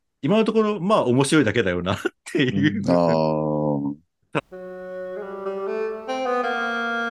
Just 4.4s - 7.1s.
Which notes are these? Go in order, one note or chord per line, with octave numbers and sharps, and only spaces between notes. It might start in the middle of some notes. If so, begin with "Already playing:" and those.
F#3
G#3
G3
G3
A3
C4
B3
A#3